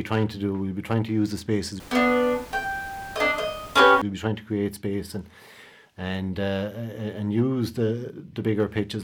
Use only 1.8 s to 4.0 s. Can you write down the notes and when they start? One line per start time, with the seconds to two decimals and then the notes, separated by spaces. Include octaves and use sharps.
1.91 B3 D4
2.53 G5
3.16 D4 D#5
3.38 D#5
3.76 C#4 F#4 G4 B4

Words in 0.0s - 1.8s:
trying to do. We'll be trying to use the spaces.